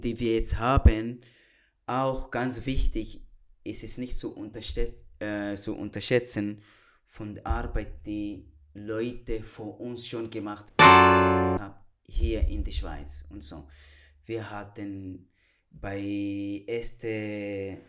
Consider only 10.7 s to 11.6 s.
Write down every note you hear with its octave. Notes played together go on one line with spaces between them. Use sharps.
F#2 F4 F#4 A4 D5 A5